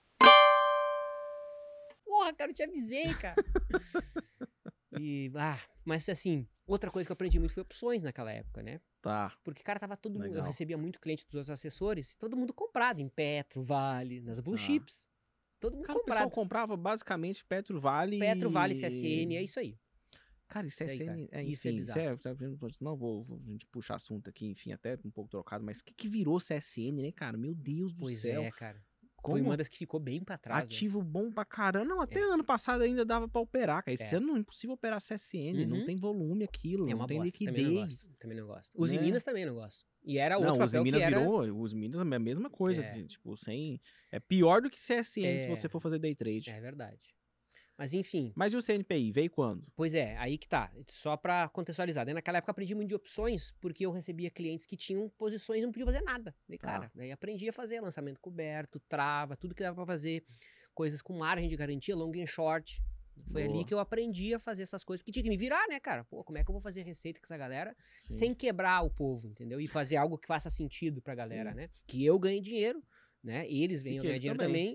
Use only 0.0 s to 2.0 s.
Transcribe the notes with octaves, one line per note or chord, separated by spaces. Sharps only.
D5 G5 C6